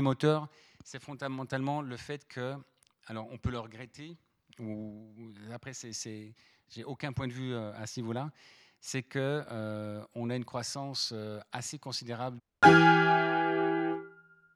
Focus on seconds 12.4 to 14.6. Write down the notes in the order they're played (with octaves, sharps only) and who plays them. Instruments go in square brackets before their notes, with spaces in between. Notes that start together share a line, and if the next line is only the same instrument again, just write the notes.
[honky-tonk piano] E3 G4 G#5 F6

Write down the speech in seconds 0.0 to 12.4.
moteur, c'est fondamentalement le fait que, alors on peut le regretter, ou après, j'ai aucun point de vue à ce niveau-là, c'est qu'on euh, a une croissance assez considérable